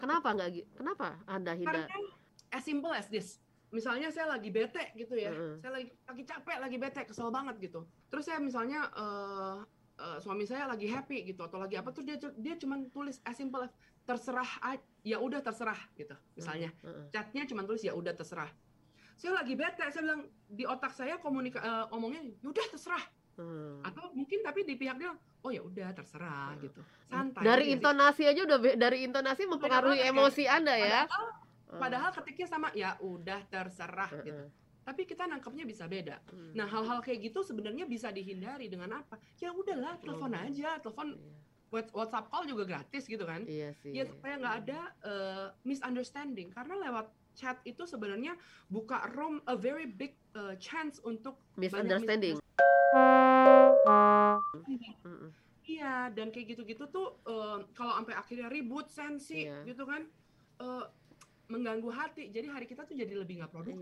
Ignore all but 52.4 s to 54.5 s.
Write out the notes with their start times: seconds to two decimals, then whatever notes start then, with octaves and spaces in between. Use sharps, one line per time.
52.59 C#5 F5 G6
52.94 C4
53.46 C5 C#5 D#5
53.87 G#3 D6